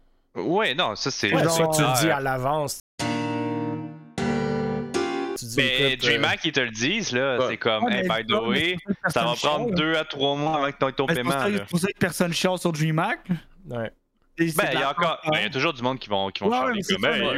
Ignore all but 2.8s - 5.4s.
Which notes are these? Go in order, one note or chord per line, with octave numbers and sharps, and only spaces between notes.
A#2 D#3 D4
D2 A#2 G3 B3 G5
C#4 F4 G4 B4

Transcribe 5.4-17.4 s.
Tu dis, Mais écoute, euh, DreamHack, ils te le disent, là. Ouais. C'est comme, Ouais, hey, by the way, ça va prendre chiale. 2 à 3 mois avant que tu aies ton Ben, pour, paiement. c'est pour ça que personne chiale sur DreamHack. ouais. Ben, il y a encore. ben, il y a toujours du monde qui vont, qui vont Ouais, chialer comme, hey,